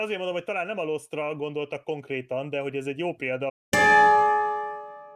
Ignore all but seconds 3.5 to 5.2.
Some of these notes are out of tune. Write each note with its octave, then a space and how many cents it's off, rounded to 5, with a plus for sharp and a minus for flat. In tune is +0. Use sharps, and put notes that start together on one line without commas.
G#4 +25 D5 +0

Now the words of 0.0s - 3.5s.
Azért mondom, hogy talán nem a Lostra gondoltak konkrétan, de hogy ez egy jó példa,